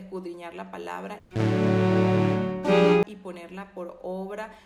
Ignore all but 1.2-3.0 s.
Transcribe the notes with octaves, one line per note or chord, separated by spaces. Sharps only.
A2 D3 F#3
F3 G3 D4 G#4